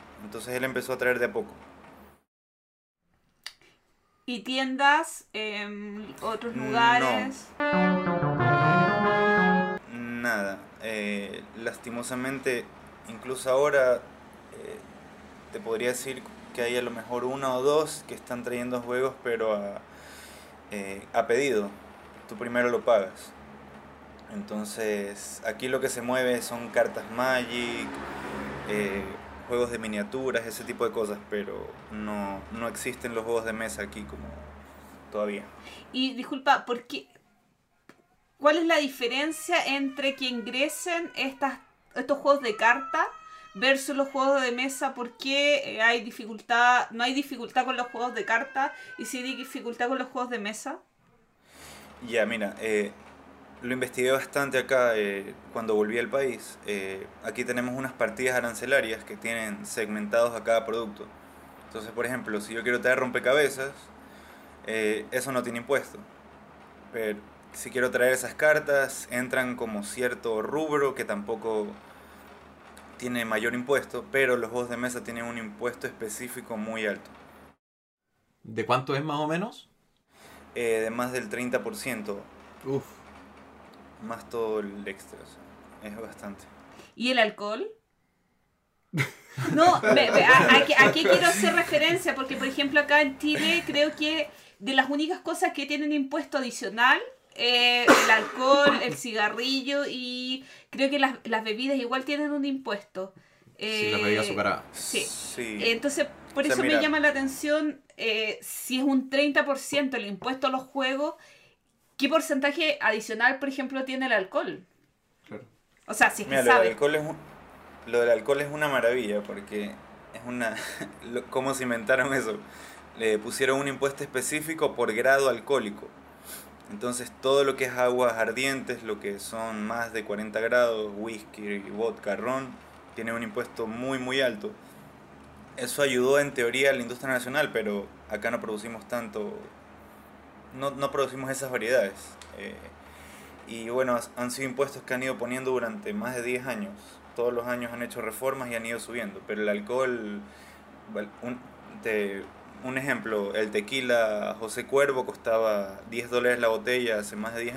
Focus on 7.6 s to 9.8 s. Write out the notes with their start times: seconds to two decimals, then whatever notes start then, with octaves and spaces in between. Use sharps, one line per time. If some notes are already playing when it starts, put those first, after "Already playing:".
Already playing: D4
7.73 F#3
8.06 F3
8.22 D3
8.40 B2 F4
8.50 D3
8.61 D#3
8.71 F#3
8.88 G#3
9.04 G#3 G#4
9.37 F#3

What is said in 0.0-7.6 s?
Entonces él empezó a traer de a poco. ¿Y tiendas en otros lugares?